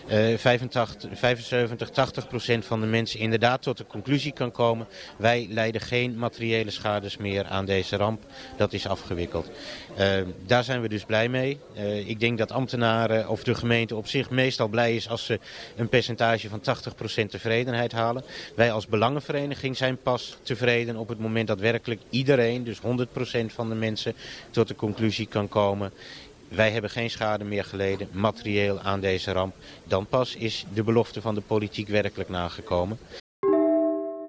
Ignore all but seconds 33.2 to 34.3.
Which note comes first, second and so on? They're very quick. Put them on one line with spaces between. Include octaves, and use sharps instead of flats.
G4 D#4 E5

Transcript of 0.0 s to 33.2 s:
85, 75, 80 procent van de mensen inderdaad tot de conclusie kan komen. Wij leiden geen materiële schades meer aan deze ramp. Dat is afgewikkeld. Daar zijn we dus blij mee. Ik denk dat ambtenaren of de gemeente op zich meestal blij is als ze een percentage van 80% tevredenheid halen. Wij als belangenvereniging zijn pas tevreden op het moment dat werkelijk iedereen, dus 100% van de mensen, tot de conclusie kan komen. Wij hebben geen schade meer geleden, materieel, aan deze ramp. Dan pas is de belofte van de politiek werkelijk nagekomen.